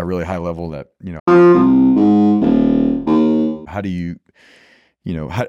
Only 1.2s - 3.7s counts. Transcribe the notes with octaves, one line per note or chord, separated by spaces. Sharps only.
F3
C2
G#2
D#1
D#2